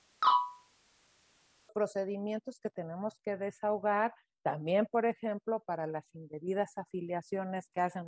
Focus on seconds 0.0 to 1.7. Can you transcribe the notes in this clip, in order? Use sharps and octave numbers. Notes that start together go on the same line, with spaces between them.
B5 C#6 D#6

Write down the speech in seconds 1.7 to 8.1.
procedimientos que tenemos que desahogar, también, por ejemplo, para las indebidas afiliaciones que hacen